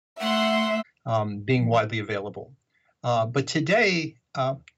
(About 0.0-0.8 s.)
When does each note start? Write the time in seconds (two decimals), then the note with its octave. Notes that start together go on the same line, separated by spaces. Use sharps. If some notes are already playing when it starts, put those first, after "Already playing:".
0.21 A3 E5 F#5 C6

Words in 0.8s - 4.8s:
um, being widely available. Uh, but today, uh,